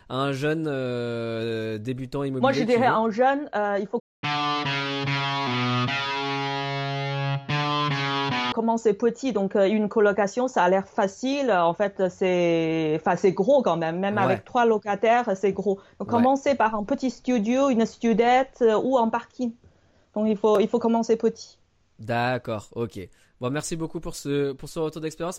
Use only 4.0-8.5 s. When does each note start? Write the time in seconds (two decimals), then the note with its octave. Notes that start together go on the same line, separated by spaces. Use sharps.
4.24 D3
4.65 C#3
5.07 C#3
5.46 B2
5.88 C#3
7.50 D3
7.91 C#3
8.31 B2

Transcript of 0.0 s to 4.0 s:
à un jeune euh, débutant immobilier Moi, je dirais veut en jeune, euh, il faut